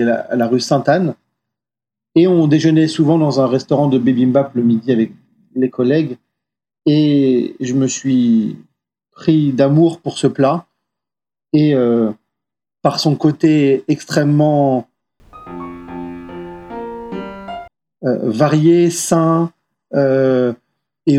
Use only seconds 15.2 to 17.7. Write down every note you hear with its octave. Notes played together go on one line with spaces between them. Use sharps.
D#6
F2
C#6
F2
F3
A#3
G3
F5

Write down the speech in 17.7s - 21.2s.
varié, sain, et